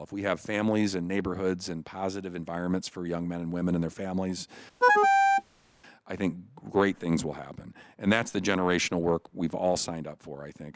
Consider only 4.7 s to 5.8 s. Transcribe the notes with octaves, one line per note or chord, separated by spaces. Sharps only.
B4
G#5
G#4
G5